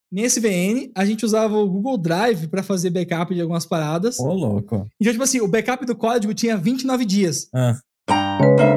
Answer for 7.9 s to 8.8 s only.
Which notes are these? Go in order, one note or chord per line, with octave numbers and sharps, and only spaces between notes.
G2 G5 A#5
C#3 G#3 B4 C#5
D2 A#3 E5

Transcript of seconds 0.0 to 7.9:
Nem SVN. A gente usava o Google Drive para fazer backup de algumas paradas. Ô, louco. Então, tipo assim, o backup do código tinha 29 dias. Ah.